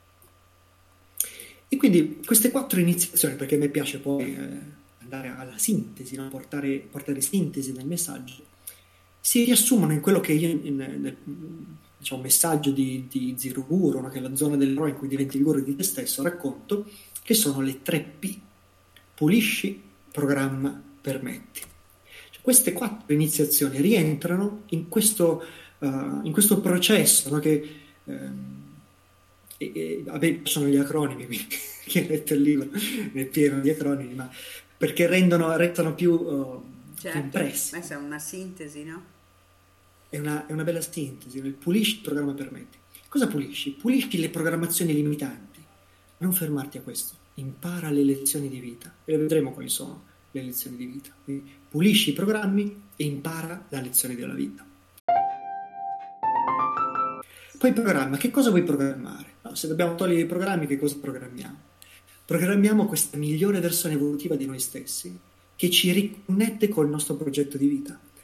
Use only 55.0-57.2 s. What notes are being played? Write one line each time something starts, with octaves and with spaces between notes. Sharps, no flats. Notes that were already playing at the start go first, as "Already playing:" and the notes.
F5
G5
A5
A#5
C6
D6
E6
E6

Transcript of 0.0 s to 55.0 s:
E quindi queste quattro iniziazioni, perché a me piace poi eh, andare alla sintesi, no? portare, portare sintesi nel messaggio, si riassumono in quello che io in- nel diciamo, messaggio di, di Guru, no? che è la zona dell'eroe in cui diventi il guru di te stesso, racconto, che sono le tre P. Pulisci, programma, permetti. Cioè, queste quattro iniziazioni rientrano in questo, eh, in questo processo no? che... ehm, e, e, vabbè, sono gli acronimi, chi ha letto il libro è pieno di acronimi, ma perché rendono, restano più eh, Certo, impressi. questa è una sintesi, no? È una, è una bella sintesi, il pulisci il programma permetti. Cosa pulisci? Pulisci le programmazioni limitanti. Non fermarti a questo, impara le lezioni di vita e le vedremo quali sono le lezioni di vita. Quindi pulisci i programmi e impara la lezione della vita.